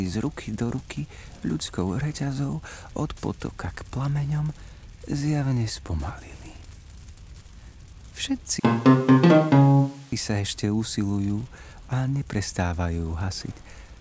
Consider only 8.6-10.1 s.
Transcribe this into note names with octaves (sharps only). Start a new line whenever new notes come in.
A#2
C3
C3
F3
D#3
C#3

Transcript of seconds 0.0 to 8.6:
z ruky do ruky ľudskou reťazou od potoka k plameňom, zjavne spomalili. Všetci